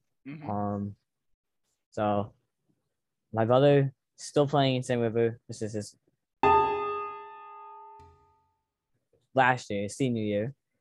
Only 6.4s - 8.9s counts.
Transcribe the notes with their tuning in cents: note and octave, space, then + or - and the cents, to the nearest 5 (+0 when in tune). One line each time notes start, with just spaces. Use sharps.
G#4 -15 A5 +10